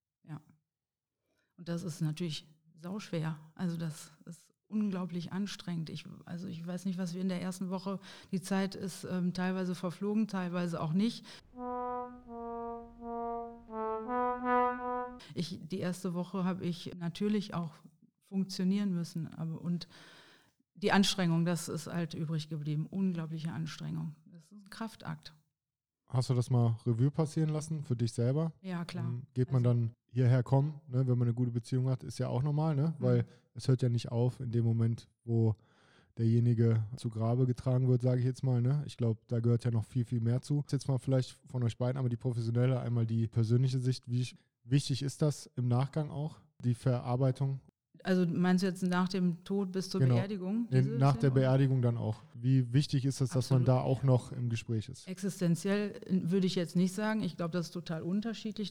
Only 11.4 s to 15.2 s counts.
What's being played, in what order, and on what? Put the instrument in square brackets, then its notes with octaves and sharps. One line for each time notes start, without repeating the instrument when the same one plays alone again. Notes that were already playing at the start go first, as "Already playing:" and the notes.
[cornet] B3
A#3
A#3
A3
B3
B3
B3